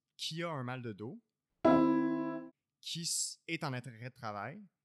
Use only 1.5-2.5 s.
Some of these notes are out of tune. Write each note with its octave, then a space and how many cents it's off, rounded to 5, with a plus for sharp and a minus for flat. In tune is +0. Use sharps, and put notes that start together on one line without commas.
D#3 +30 C4 +0 E4 +0